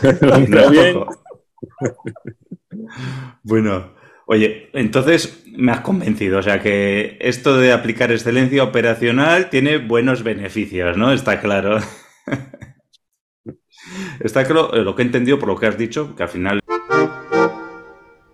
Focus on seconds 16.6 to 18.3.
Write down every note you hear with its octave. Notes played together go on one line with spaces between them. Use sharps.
F4 A4
C3 D#3 G4 A#4
A2 F3 G4 A#4